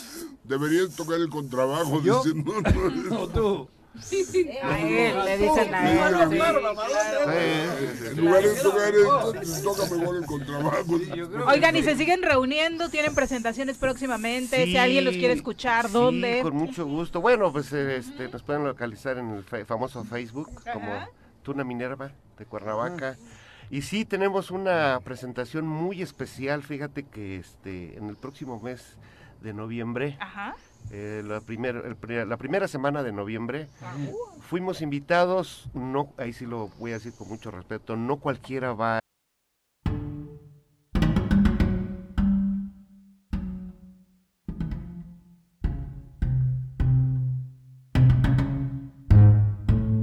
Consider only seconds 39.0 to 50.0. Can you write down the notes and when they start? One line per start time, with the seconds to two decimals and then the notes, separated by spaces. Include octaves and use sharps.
39.86 D3
40.95 F3
41.02 E3
41.16 F#3
41.31 G3
41.45 F#3
41.60 F#3
42.18 G3
43.33 F#3
44.48 F3
44.60 E3
44.71 F3
45.64 C#3
46.22 C3
46.80 C3
47.95 C3
48.10 C3
48.24 C#3
48.38 C#3
49.10 G#2
49.69 A2